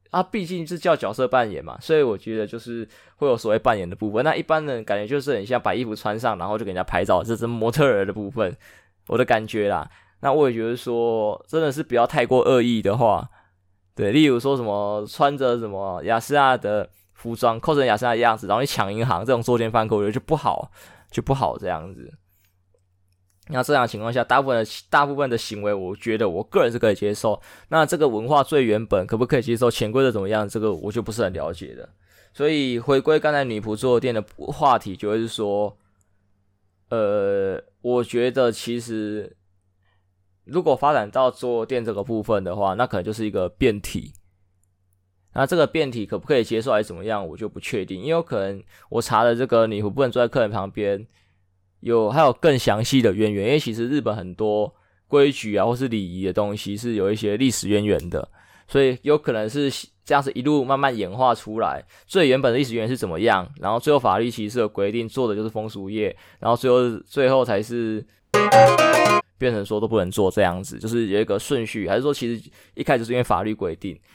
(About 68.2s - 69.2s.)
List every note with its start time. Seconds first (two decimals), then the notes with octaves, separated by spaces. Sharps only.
68.34 G#3 B3 G#4 D5
68.52 B2 G#3 C#5 G5
68.66 G#3 F4
68.78 E3 B3 D#4 E4
68.93 D4 D#4 F4
69.05 G#3 F4